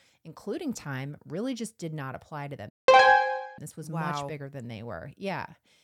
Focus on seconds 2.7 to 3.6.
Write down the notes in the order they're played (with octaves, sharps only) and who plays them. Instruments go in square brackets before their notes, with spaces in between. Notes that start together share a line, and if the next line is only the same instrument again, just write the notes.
[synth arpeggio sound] C5
G5
G#5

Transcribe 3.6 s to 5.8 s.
This was Wow. much bigger than they were. Yeah.